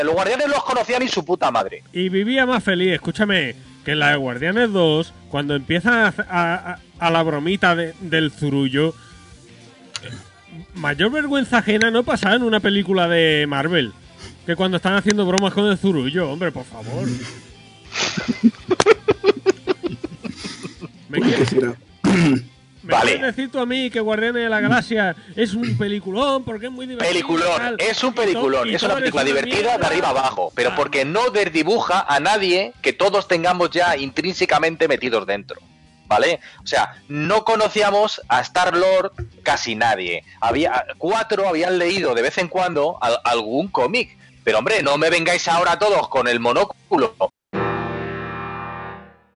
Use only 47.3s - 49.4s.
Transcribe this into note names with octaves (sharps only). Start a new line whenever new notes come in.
D#2 A#2 E3 G3